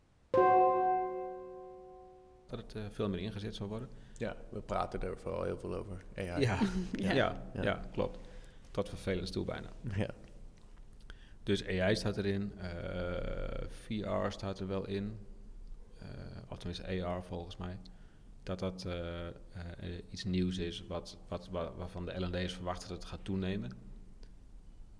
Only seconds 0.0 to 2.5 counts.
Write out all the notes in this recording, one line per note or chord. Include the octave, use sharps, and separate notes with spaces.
F#4 C5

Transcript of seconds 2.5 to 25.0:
dat het eh, veel meer ingezet zou worden. Ja, we praten er vooral heel veel over. AI. Ja, ja, Ja. ja, Ja. klopt. Tot vervelend toe bijna. ja. Dus AI staat erin, eh, VR staat er wel in, eh, of tenminste AR volgens mij. Dat dat iets nieuws is wat, wat, wa- waarvan de L&D's verwachten dat het gaat toenemen.